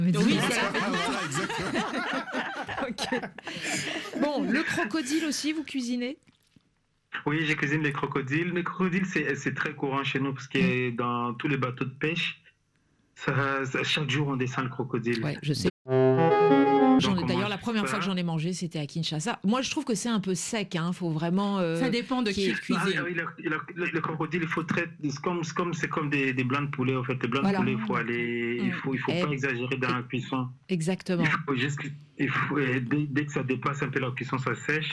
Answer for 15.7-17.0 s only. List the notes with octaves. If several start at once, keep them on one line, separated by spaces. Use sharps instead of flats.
C3
E3
G#4
C#4
G#4
C4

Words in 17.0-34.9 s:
D'ailleurs, mange la première ça. fois que j'en ai mangé, c'était à Kinshasa. Moi, je trouve que c'est un peu sec. Hein. Faut vraiment. euh, Ça dépend de qui le cuisine. Ah, oui, le, le- le- le crocodile, il faut traiter. C'est comme, c'est comme, c'est comme des, des blancs de poulet, en fait. Les blancs Voilà. de poulet, il faut aller. Il faut, il faut Eh, pas exagérer dans la cuisson. Exactement. Il faut juste. que- Il faut, et dès, dès que ça dépasse un peu la cuisson, ça sèche.